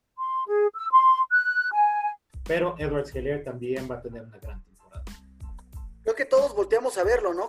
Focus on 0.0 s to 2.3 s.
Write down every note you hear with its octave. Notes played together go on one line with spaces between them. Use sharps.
C6
G#4
E6
C6
F#6
G#5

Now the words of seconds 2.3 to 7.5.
Pero Edwards Heller también va a tener una gran temporada. Creo que todos volteamos a verlo, ¿no?